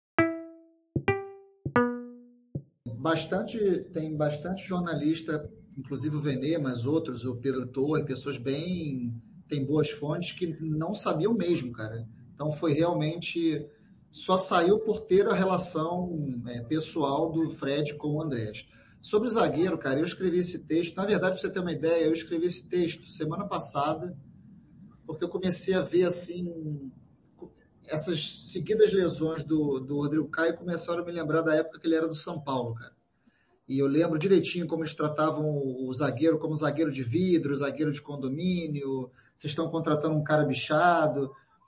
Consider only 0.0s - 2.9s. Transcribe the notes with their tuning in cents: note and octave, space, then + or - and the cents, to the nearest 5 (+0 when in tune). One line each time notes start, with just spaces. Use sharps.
E4 -5
G4 +5
B3 -30